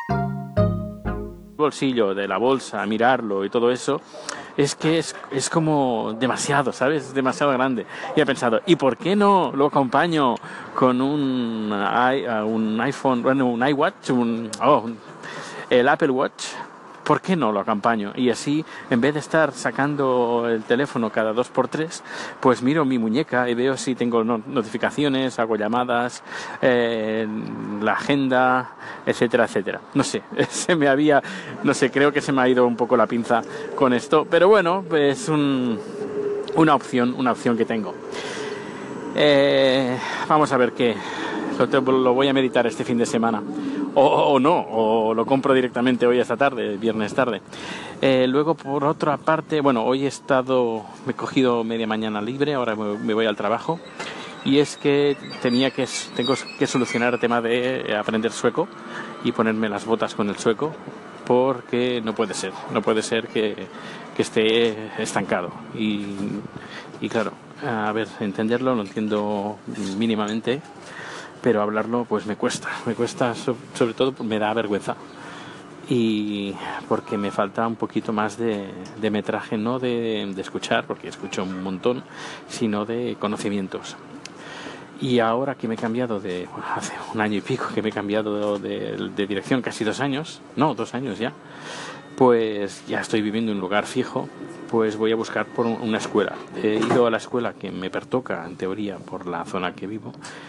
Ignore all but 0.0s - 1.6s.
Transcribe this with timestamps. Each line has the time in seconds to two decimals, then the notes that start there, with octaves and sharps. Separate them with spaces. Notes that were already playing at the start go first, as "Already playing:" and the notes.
Already playing: A#5 C6
0.09 C#2 C#3 G3 F5
0.57 G#1 G#2 F3 G#3 D#5
1.05 G#1 G#2 F3 G#3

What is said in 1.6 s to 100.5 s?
bolsillo, de la bolsa, mirarlo y todo eso, es que es, es como demasiado, ¿sabes? Es demasiado grande. Y he pensado, ¿y por qué no lo acompaño con un, un iPhone, bueno, un iWatch, un, oh, el Apple Watch? ¿Por qué no lo acompaño? Y así, en vez de estar sacando el teléfono cada dos por tres, pues miro mi muñeca y veo si tengo notificaciones, hago llamadas, eh, la agenda, etcétera, etcétera. No sé, se me había, no sé, creo que se me ha ido un poco la pinza con esto, pero bueno, es una opción, una opción que tengo. Eh, vamos a ver qué, lo voy a meditar este fin de semana o, no, o lo compro directamente hoy esta tarde, viernes tarde. Eh, luego, por otra parte, bueno, hoy he estado, me he cogido media mañana libre, ahora me, voy al trabajo. Y es que tenía que, tengo que solucionar el tema de aprender sueco y ponerme las botas con el sueco, porque no puede ser, no puede ser que, que esté estancado. Y, y claro, a ver, entenderlo lo entiendo mínimamente, pero hablarlo pues me cuesta, me cuesta sobre todo me da vergüenza y porque me falta un poquito más de, metraje, no de, escuchar, porque escucho un montón, sino de conocimientos. Y ahora que me he cambiado de, hace un año y pico que me he cambiado de, de dirección, casi dos años, no, dos años ya, pues ya estoy viviendo en un lugar fijo, pues voy a buscar por una escuela. He ido a la escuela que me pertoca, en teoría, por la zona que vivo